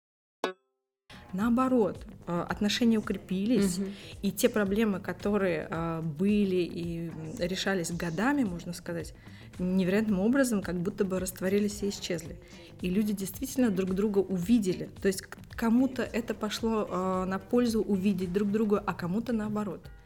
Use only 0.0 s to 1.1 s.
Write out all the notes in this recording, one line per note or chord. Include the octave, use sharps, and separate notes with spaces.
F#3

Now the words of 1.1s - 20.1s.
наоборот э, отношения укрепились, угу. и те проблемы, которые э, были и решались годами, можно сказать, невероятным образом как будто бы растворились и исчезли. И люди действительно друг друга увидели. То есть кому-то это пошло э, на пользу увидеть друг друга, а кому-то наоборот.